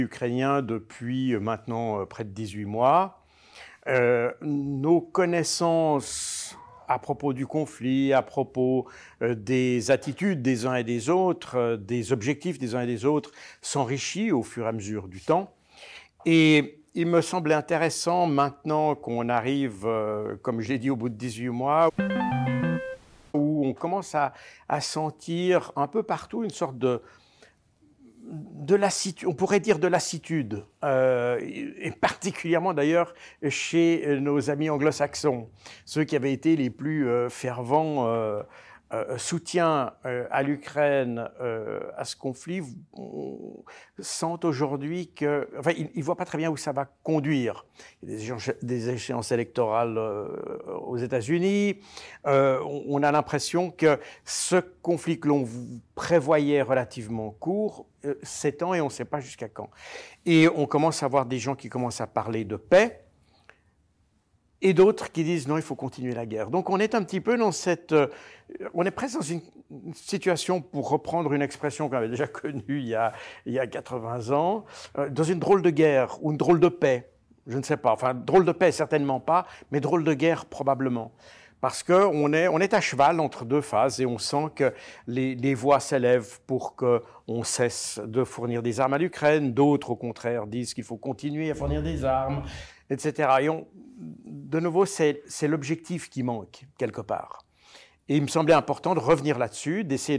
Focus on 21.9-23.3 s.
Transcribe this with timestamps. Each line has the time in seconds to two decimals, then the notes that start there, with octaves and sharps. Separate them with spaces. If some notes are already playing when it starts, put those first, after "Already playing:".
21.99 G3 C5
22.10 C5
22.16 B3 A5
22.31 C3 G5
22.46 B3 C5
22.62 E3 C5